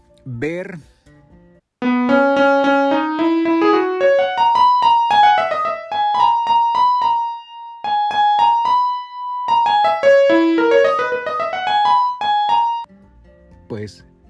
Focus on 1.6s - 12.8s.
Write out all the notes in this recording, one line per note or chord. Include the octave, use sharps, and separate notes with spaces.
B3
C#4
C#4
C#4
D#4
E4
E4
G#4
F#4
C#5
F#5
A#5
B5
A#5
G#5
F#5
E5
D#5
E5
G#5
B5
A#5
A#5
B5
A#5
G#5
G#5
A#5
B5
A#5
G#5
E5
C#5
E4
A#4
C#5
D#5
B4
B4
D#5
E5
F#5
G#5
B5
G#5
A#5